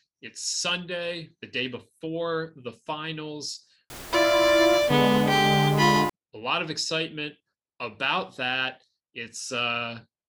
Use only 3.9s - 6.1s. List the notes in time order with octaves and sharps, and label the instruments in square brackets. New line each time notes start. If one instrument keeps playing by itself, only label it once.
[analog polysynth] E4 F4 A6 [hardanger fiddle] D5
[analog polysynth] D3 G#3 [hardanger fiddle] B3
[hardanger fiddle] G4
F4 B5